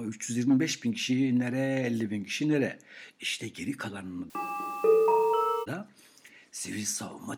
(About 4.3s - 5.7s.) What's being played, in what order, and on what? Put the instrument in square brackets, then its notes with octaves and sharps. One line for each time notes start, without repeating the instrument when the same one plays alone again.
[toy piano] D4 [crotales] D6
[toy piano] D4
A4
A#5
[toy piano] A#4 [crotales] E6